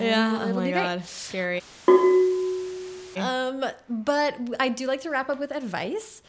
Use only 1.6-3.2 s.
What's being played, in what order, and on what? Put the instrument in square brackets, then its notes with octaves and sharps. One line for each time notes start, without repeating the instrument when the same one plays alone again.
[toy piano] F#4